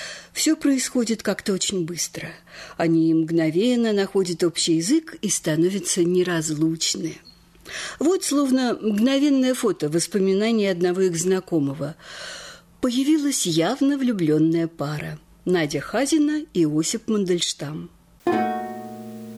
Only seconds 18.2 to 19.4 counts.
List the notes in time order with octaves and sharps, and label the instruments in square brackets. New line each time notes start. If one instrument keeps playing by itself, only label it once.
[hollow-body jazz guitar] F4
A#2 A3 D#4 F#4